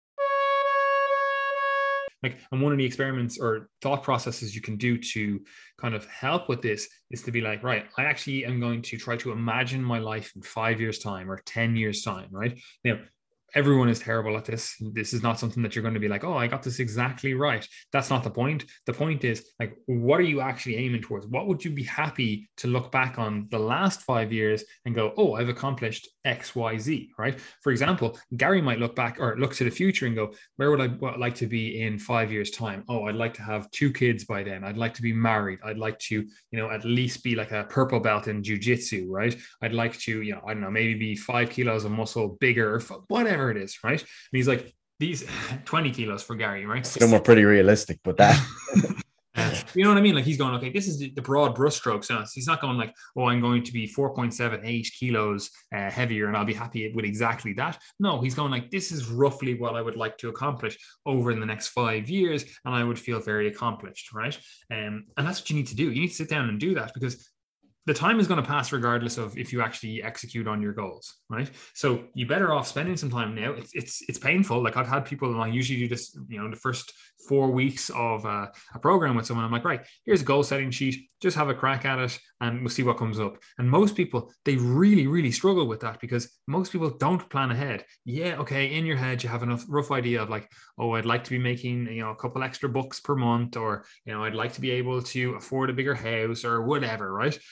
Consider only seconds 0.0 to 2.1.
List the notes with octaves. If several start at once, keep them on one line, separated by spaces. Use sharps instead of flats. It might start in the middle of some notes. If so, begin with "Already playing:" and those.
C#5
C#5
C#5
C#5